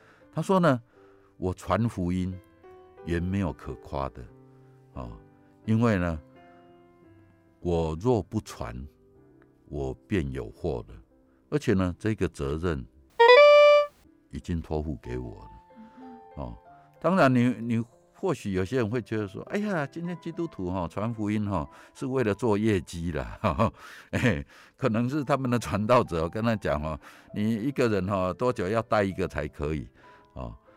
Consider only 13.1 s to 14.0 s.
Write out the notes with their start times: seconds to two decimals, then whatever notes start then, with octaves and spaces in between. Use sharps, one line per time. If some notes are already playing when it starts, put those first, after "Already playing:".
13.20 A#4
13.28 B4
13.36 D5